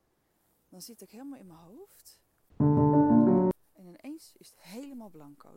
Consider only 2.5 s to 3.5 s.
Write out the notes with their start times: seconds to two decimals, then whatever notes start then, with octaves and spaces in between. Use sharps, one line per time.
2.60 D3
2.77 D3
2.93 D4
3.10 A#2
3.27 F#3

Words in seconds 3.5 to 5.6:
En ineens is het helemaal blanco.